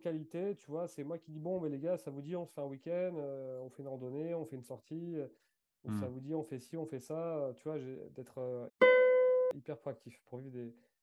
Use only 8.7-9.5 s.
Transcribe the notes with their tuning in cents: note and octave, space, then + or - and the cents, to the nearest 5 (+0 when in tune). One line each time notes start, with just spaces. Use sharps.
B4 +45